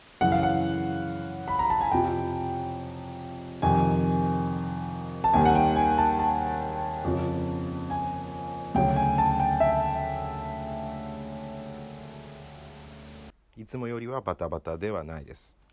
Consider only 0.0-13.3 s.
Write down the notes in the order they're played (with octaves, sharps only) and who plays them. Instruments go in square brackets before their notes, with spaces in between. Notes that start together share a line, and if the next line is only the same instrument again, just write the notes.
[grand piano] F#2 C#3 E3 F#5
F5
F#5
B5
A#5
A5
G#5
F2 C3 F3 G5
F2 C3 D#3 G#5
A5
D#2 D#3 G3 G#5
F#5
G5
G#5
A5
A5
F2 C#3 F3
G#5
D2 C#3 F#3 G5
G#5
A5
G5
E5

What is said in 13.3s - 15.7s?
いつもよりはバタバタではないです。